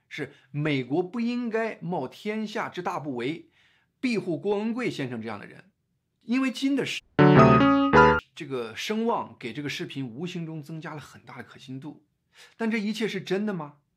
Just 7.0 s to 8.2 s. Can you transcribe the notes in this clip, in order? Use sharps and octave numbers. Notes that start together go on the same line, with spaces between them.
D3 F#3
D2 C3 F#3 A3 E5 D#6
C#4
D#2 G#4 B4 A5 B5 F6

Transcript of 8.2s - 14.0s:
这个声望给这个视频无形中增加了很大的可信度。但这一切是真的吗？